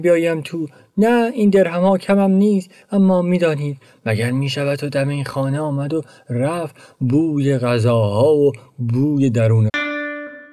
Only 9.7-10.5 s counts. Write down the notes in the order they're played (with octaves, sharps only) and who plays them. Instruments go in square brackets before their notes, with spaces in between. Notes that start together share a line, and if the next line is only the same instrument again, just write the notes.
[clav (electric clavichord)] D4